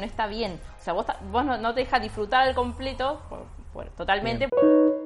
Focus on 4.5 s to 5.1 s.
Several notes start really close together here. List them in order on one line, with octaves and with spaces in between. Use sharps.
B4 C#5 D#4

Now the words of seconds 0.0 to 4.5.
no está bien. O sea, vos, vos no, no te dejas disfrutar al completo totalmente Bien.